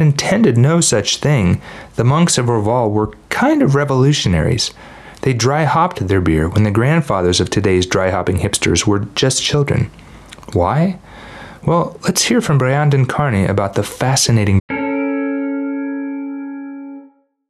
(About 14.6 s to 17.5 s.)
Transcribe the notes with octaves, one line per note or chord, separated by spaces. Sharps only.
C#4 A4 A#4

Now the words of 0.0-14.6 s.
intended no such thing, the monks of Orval were kind of revolutionaries. They dry hopped their beer when the grandfathers of today's dry hopping hipsters were just children. Why? Well, let's hear from Breandán Kearney about the fascinating